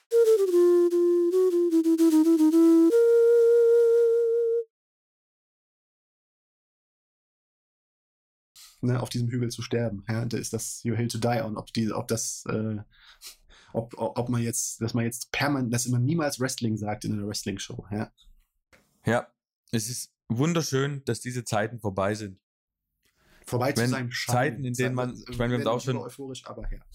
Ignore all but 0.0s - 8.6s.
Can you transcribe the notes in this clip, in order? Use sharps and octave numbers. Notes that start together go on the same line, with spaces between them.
A#4
A4
G4
F#4
F4
F4
F#4
F4
E4
E4
E4
D#4
E4
D#4
E4
A#4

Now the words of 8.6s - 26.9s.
ne, auf diesem Hügel zu sterben? Ja, da ist das Your Hill to Die on, ob die, ob das, äh, ob, ob man jetzt, dass man jetzt permanent, dass man niemals Wrestling sagt in einer Wrestling-Show, ja. Ja, es ist wunderschön, dass diese Zeiten vorbei sind vorbei Wenn zu sein scheint. Zeiten, in denen man, ich meine, wir haben auch schon euphorisch, aber ja.